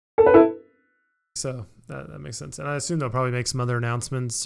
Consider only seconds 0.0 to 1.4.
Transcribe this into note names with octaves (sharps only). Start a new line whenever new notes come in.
A4
B4
E4 A4